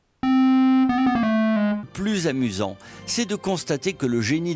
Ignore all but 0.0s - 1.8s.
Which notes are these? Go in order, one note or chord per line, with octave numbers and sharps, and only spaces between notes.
C4
B3
C4
B3
A#3
A3
G#3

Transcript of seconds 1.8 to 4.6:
plus amusant, c'est de constater que le génie